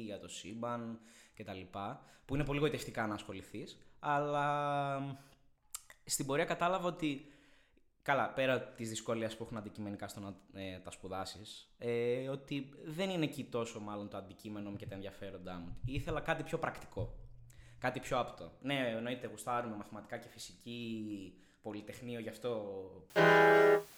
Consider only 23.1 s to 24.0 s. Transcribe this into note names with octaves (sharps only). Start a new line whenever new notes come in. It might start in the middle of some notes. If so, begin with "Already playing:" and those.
E3 G3 G#3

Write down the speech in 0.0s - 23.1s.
για το σύμπαν κτλ. Που είναι πολύ γοητευτικά να ασχοληθείς. Αλλά στην πορεία κατάλαβα ότι Καλά, πέρα τη δυσκολία που έχουν αντικειμενικά στο να ε, τα σπουδάσεις, ε, ότι δεν είναι εκεί τόσο μάλλον το αντικείμενο μου και τα ενδιαφέροντά μου. Ήθελα κάτι πιο πρακτικό. Κάτι πιο απτό. Ναι, εννοείται, γουστάρουμε μαθηματικά και φυσική, πολυτεχνείο, γι' αυτό